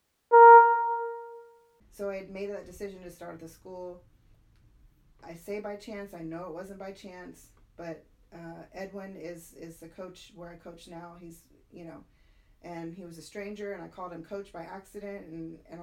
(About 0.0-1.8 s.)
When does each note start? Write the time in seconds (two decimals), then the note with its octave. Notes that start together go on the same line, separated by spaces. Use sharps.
0.33 A#4